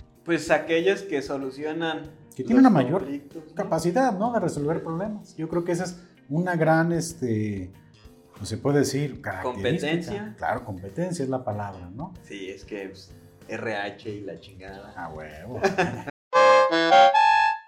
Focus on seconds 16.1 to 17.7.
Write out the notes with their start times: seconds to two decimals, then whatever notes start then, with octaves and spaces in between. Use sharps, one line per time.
16.35 C5 D5 G#5
16.72 E3
16.91 C#5 F5 G5
17.15 G#5 A5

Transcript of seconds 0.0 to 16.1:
Pues aquellas que solucionan. Que tienen una mayor capacidad, ¿no? De resolver problemas. Yo creo que esa es una gran, este, no se puede decir, Competencia. Claro, competencia es la palabra, ¿no? Sí, es que pues, RH y la chingada. Ah, huevo.